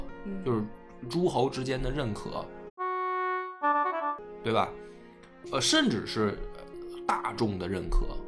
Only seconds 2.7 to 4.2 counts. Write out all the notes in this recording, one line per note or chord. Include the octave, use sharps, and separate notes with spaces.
F#4
D4
D4
F#4
E4
D4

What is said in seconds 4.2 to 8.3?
对吧？呃，甚至是呃大众的认可。